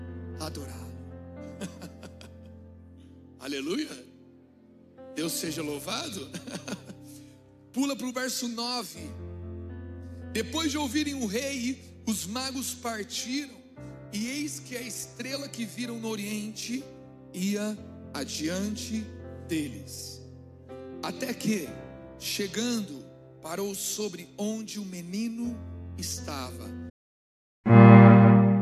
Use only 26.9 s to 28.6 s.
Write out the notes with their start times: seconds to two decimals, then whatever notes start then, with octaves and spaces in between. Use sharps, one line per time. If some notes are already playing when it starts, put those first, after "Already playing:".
27.68 A#2 G3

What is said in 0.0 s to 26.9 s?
adorá-lo. Aleluia. Deus seja louvado. Pula para o verso 9. Depois de ouvirem o rei, os magos partiram, e eis que a estrela que viram no oriente ia adiante deles. Até que, chegando parou sobre onde o menino estava.